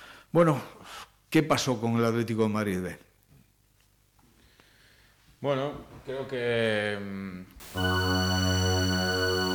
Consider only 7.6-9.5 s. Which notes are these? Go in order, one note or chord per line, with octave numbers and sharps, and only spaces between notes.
F#2 F#6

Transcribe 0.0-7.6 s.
Bueno, ¿Qué pasó con el Atlético de Madrid? Bueno, creo que, mm,